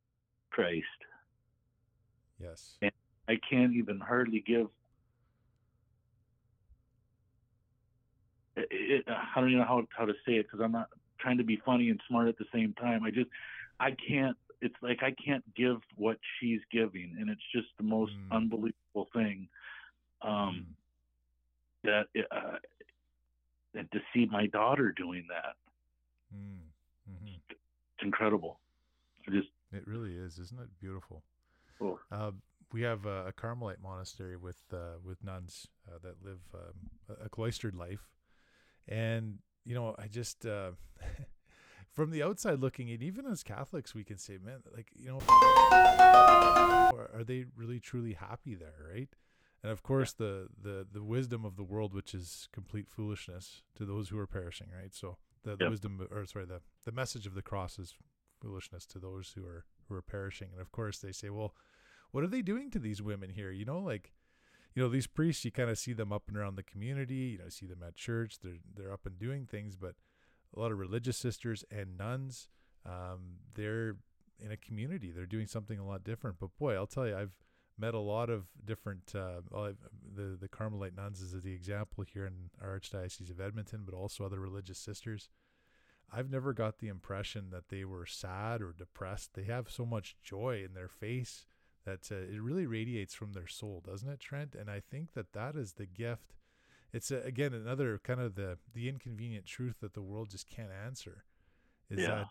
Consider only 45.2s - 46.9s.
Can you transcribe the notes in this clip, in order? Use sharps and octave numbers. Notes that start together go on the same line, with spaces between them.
C6
C5
A#5
F#4
F5
F#4
D#5
F4
D#5
F4
F#5